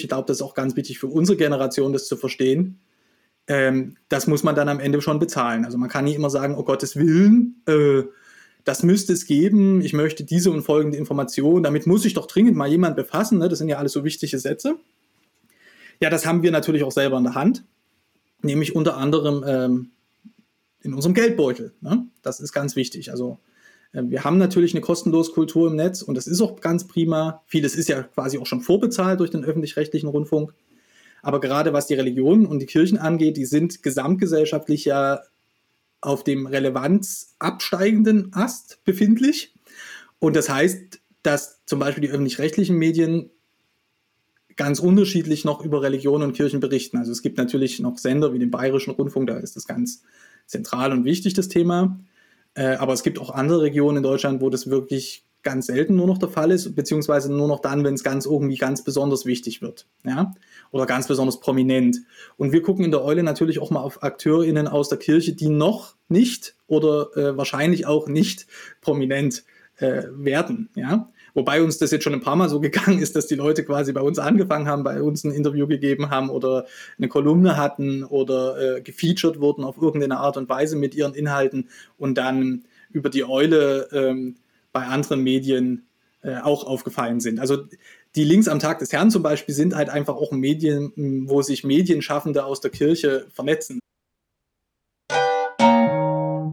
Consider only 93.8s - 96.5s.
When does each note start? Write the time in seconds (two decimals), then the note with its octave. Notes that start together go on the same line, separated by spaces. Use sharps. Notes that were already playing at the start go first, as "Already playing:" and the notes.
95.10 D4 B4 G5
95.59 A#3 C#5 F5 G5 A#5
95.86 D#3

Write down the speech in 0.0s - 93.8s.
Ich glaube, das ist auch ganz wichtig für unsere Generation, das zu verstehen ähm, das muss man dann am Ende schon bezahlen. Also man kann nicht immer sagen, oh Gottes Willen, äh, das müsste es geben, ich möchte diese und folgende Information, damit muss ich doch dringend mal jemand befassen, ne? das sind ja alles so wichtige Sätze. Ja, das haben wir natürlich auch selber in der Hand, nämlich unter anderem ähm, in unserem Geldbeutel. Ne? Das ist ganz wichtig. Also äh, wir haben natürlich eine kostenlose Kultur im Netz und das ist auch ganz prima. Vieles ist ja quasi auch schon vorbezahlt durch den öffentlich-rechtlichen Rundfunk. Aber gerade was die Religion und die Kirchen angeht, die sind gesamtgesellschaftlich ja auf dem Relevanz absteigenden Ast befindlich. Und das heißt, dass zum Beispiel die öffentlich-rechtlichen Medien ganz unterschiedlich noch über Religion und Kirchen berichten. Also es gibt natürlich noch Sender wie den Bayerischen Rundfunk, da ist das ganz zentral und wichtig, das Thema. Äh, aber es gibt auch andere Regionen in Deutschland, wo das wirklich ganz selten nur noch der Fall ist, beziehungsweise nur noch dann, wenn es ganz irgendwie ganz besonders wichtig wird, ja, oder ganz besonders prominent. Und wir gucken in der Eule natürlich auch mal auf AkteurInnen aus der Kirche, die noch nicht oder äh, wahrscheinlich auch nicht prominent äh, werden, ja, Wobei uns das jetzt schon ein paar Mal so gegangen ist, dass die Leute quasi bei uns angefangen haben, bei uns ein Interview gegeben haben oder eine Kolumne hatten oder äh, gefeatured wurden auf irgendeine Art und Weise mit ihren Inhalten und dann über die Eule ähm, bei anderen Medien äh, auch aufgefallen sind. Also die Links am Tag des Herrn zum Beispiel sind halt einfach auch Medien, wo sich Medienschaffende aus der Kirche vernetzen.